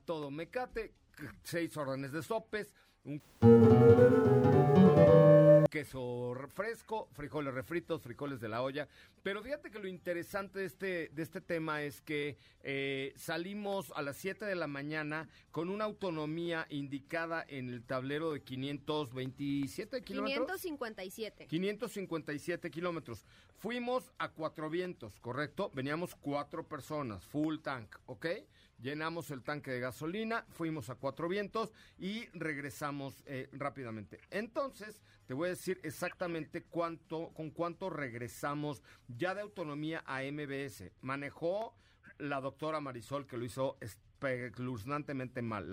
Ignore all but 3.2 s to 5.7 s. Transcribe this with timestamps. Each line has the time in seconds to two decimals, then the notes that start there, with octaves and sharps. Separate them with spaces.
3.42 A#2 A#4
3.61 C3 A4
3.70 B2
3.80 A#4
3.89 B2
3.97 C3 B4
4.11 A4
4.25 B2 G#4
4.44 C#3
4.52 D3 G4
4.66 G#4
4.75 F#3 A4
4.86 F3
4.94 E3 D5
5.07 D#3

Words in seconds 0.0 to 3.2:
todo mecate, seis órdenes de sopes, un